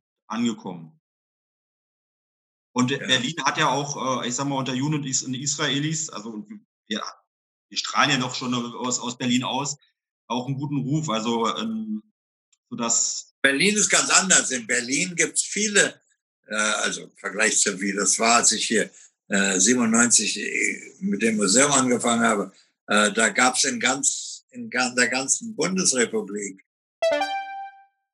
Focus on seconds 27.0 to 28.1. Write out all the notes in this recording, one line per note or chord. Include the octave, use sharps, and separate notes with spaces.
E5
D4
G5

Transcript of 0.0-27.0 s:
angekommen. Und ja. Berlin hat ja auch, äh, ich sag mal, unter Juden und Israelis, also wir, wir strahlen ja doch schon aus, aus Berlin aus, auch einen guten Ruf. Also ähm, so dass Berlin ist ganz anders. In Berlin gibt es viele äh, also im Vergleich zu wie das war, als ich hier äh, 97 äh, mit dem Museum angefangen habe, äh, da gab es in ganz in der ganzen Bundesrepublik